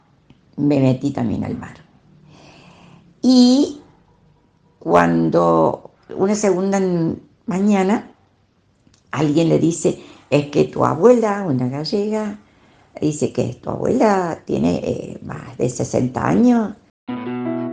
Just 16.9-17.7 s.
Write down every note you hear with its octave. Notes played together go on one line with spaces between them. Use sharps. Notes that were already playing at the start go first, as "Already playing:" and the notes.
B2 B3
A2
B2 F#4
E4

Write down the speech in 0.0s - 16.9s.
me metí también al mar. Y cuando una segunda mañana alguien le dice, es que tu abuela, una gallega, dice que tu abuela tiene eh, más de 60 años.